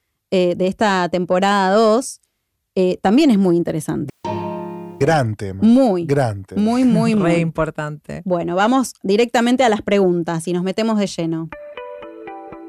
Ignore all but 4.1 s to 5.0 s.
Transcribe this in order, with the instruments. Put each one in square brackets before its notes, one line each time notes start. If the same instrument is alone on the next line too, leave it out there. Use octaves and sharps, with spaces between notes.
[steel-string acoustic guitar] G#2 F3 [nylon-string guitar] F4 D#5 A5 [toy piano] A#5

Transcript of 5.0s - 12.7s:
Gran tema. Muy. Gran tema. Muy, muy, muy. Re importante. Bueno, vamos directamente a las preguntas y nos metemos de lleno.